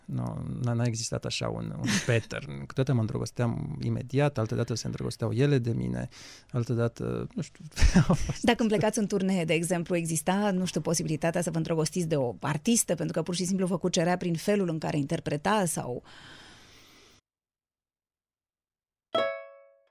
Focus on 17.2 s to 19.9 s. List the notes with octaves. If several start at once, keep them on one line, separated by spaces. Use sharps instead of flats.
C#5 E5